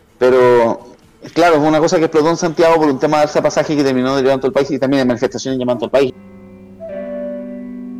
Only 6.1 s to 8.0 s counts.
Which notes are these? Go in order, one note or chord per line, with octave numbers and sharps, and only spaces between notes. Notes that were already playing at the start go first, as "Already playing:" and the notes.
Already playing: G2 F#3 C4 G4
E5
G3 B3 F#4 D5